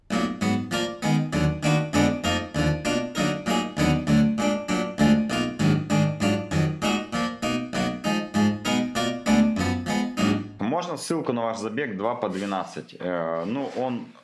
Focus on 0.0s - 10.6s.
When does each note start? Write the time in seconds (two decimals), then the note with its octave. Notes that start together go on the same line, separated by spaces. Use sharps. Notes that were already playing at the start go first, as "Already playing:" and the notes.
0.11 B1 A#2 F#3 A#3
0.41 G#2 F#3 B3
0.71 F3 A#3 F4 A#4 D5
1.02 D#3 G#3 B3
1.33 D#2 D3 F#3
1.63 D#3 A#3 D4 F#4 B4
1.93 F2 D3 G#3 B3 D4
2.24 F2 F3 A#3 D#4 A#4
2.55 D#2 D3 F3
2.85 B2 A#3 D4 F4
3.15 D3 F#3 A#3 D#4 A#4
3.46 A#2 F#3 A#3 D#4 G#4
3.77 D#2 D3 F#3 B3 D#4
4.07 D2 D3 F#3
4.38 A#2 G#3 D4
4.69 A#2 F#3 D4
4.98 D2 D3 F3 G#3
5.30 B1 B2 A#3 F4
5.60 A#1 G#2 D#3 F#3
5.90 G#2 D#3 G#3 D4
6.20 G#2 F#3 D4 F4
6.51 F2 D#3 F#3
6.82 A#2 G#3 D#4 F#4 A#4
7.13 A#2 F3 A#3
7.43 B2 A#3 D#4
7.73 B1 B2 F#3 A#3
8.04 F3 G#3 D#4
8.34 G#2 F3 G#3
8.65 B2 G#3 B3 D#4 A#4
8.95 B2 A#3 F4 A#4 D5
9.26 D2 D3 G#3 B3 D4
9.57 F#2 F3 B3
9.86 F3 G#3 B3
10.17 A#1 G#2 F#3 A#3 D#4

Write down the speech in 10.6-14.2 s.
Можно ссылку на ваш забег 2 по 12? Э, ну, он